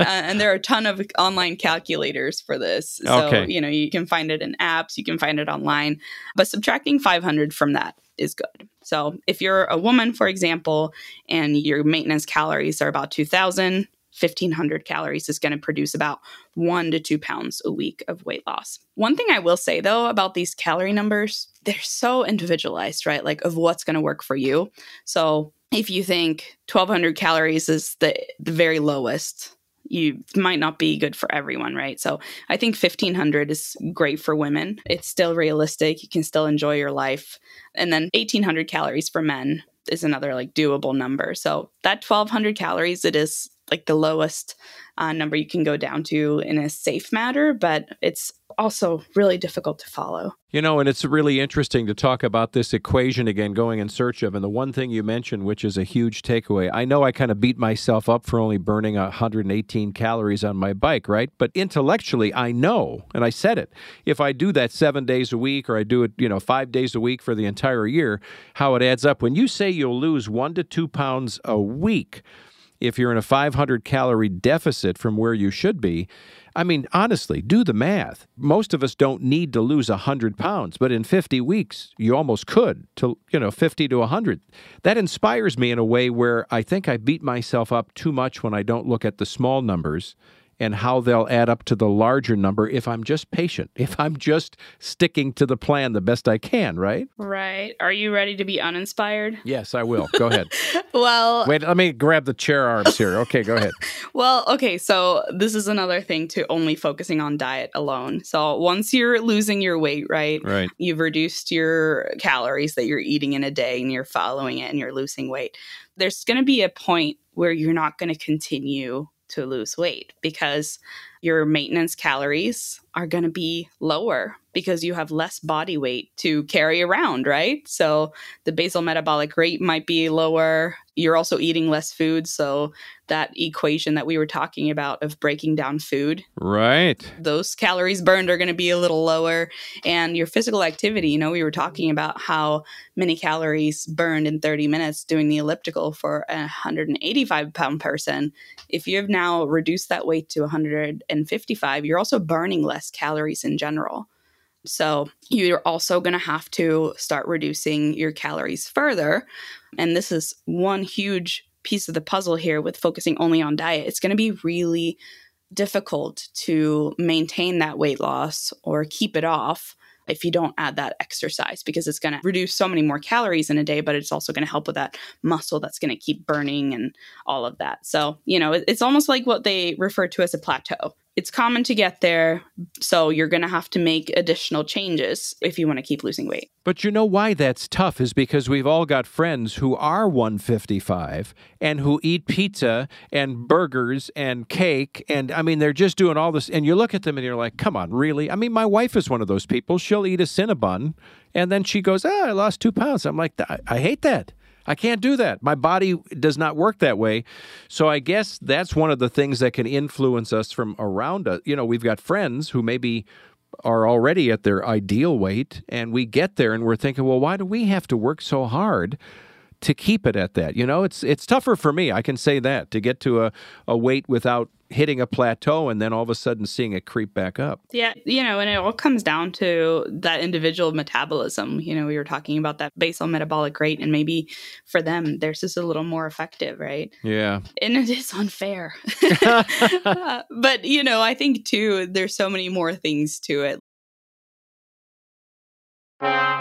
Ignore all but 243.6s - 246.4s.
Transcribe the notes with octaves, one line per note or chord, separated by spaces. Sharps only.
C#3 C4